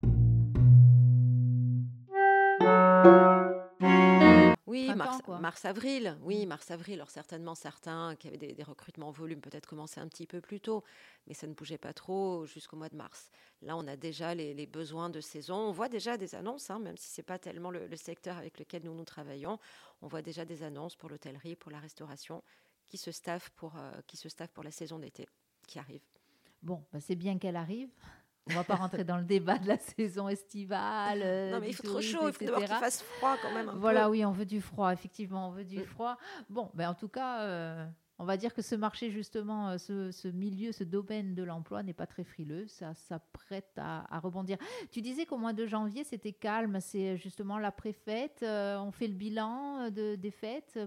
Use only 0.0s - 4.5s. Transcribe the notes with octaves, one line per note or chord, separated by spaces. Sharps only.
A#1
B2
G4
F#3 A4
F4 F#4 C#5
F#3 C#4 F4 C#5
F2 A#3 D#4 F#4